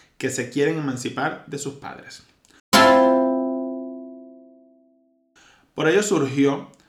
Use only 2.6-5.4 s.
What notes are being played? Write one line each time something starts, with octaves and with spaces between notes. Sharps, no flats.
C4 E4 F4 A5 C6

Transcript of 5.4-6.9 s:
Por ello surgió